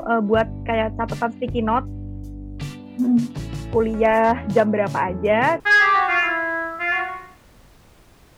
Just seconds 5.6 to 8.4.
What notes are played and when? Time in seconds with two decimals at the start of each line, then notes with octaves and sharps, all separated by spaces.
5.66 G#4
5.80 G4
5.94 F#4
6.08 F4
6.22 E4
6.80 F4
6.93 F#4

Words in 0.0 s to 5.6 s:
uh, buat kayak catatan sticky note. Hmm. kuliah jam berapa aja